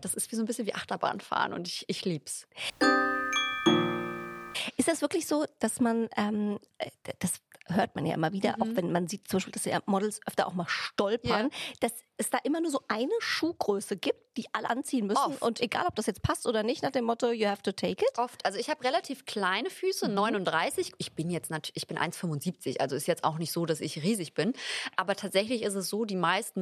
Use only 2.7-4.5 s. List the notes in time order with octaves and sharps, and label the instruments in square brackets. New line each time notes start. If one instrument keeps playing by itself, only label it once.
[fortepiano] C4 D4 G4 [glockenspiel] D#6 G6 A6
[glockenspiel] D6 D7
[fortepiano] A#2 D#3 F3 [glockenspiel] D6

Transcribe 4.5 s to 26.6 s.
Ist das wirklich so, dass man, ähm, äh, das hört man ja immer wieder, auch wenn man sieht zum Beispiel, dass ja Models öfter auch mal stolpern, Ja. dass es da immer nur so eine Schuhgröße gibt, die alle anziehen müssen Oft. und egal, ob das jetzt passt oder nicht, nach dem Motto, you have to take it. Oft. Also ich habe relativ kleine Füße, 39. Ich bin jetzt natürlich, ich bin 1,75, also ist jetzt auch nicht so, dass ich riesig bin. Aber tatsächlich ist es so, die meisten